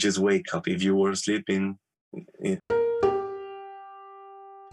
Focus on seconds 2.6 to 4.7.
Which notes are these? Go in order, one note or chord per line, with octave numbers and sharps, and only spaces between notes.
A#4
G4